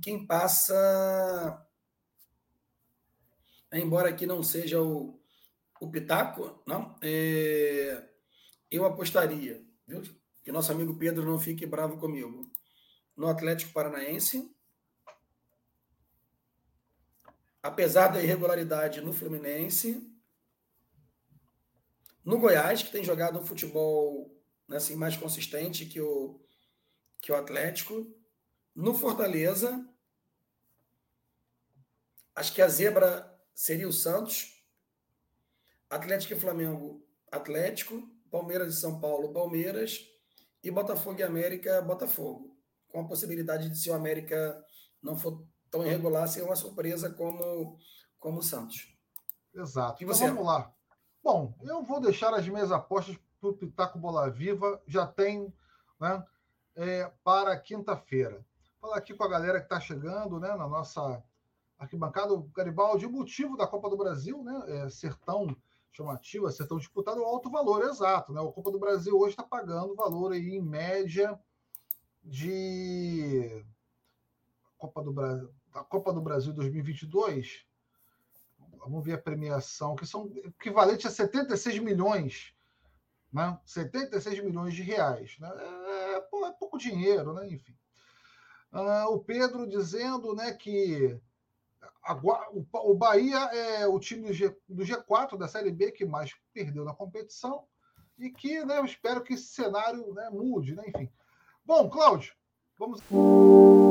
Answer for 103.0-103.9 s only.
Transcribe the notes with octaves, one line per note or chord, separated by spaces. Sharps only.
G3 A#3 D4 G4